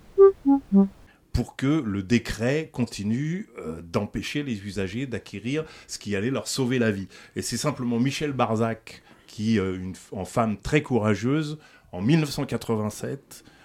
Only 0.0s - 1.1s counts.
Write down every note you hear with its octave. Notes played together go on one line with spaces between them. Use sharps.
G4
C#4
G3